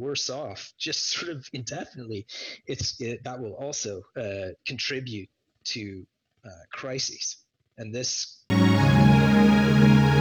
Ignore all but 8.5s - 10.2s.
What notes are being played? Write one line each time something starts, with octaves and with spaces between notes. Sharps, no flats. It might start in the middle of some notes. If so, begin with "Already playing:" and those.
Already playing: G#2 F#3 C#4 A#5 C#6
D#2 C#3 G#3 G#5
A#4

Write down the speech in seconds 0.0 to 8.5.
worse off just sort of indefinitely it's it, that will also uh, contribute to uh, crises. And this